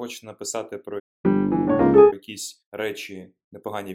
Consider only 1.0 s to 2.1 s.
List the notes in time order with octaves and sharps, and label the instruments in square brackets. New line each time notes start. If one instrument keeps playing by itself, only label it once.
[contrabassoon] G1 [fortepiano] G3
[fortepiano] E3
A2 D3 C#5
[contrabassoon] C#2 [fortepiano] A#3 D#4 F4
[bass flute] G#4 [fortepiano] A4 G#5